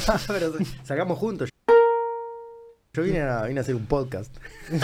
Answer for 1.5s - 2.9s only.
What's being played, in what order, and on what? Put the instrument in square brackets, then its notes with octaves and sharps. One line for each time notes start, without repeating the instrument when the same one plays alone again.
[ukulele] A#4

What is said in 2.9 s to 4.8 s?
Yo vine a, vine a hacer un podcast.